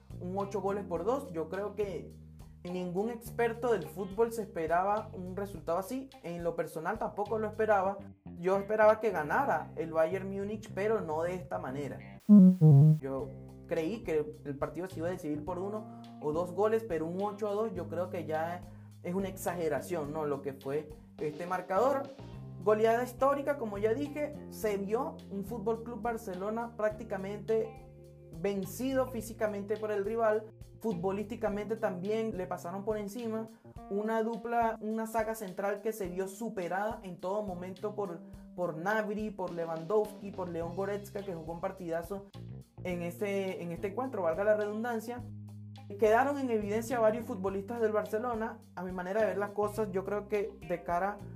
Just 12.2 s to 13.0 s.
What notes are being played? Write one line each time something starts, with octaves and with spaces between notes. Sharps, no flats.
G#3
F#3
D#3
C#3
D#3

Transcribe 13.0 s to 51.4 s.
Yo creí que el partido se iba a decidir por uno o dos goles, pero un 8 a 2 yo creo que ya es una exageración, ¿no? Lo que fue este marcador. Goleada histórica, como ya dije, se vio un Fútbol Club Barcelona prácticamente vencido físicamente por el rival, futbolísticamente también le pasaron por encima, una dupla, una saga central que se vio superada en todo momento por, por Nabri, por Lewandowski, por León Goretzka, que jugó un partidazo en este, en este encuentro, valga la redundancia. Quedaron en evidencia varios futbolistas del Barcelona. A mi manera de ver las cosas, yo creo que de cara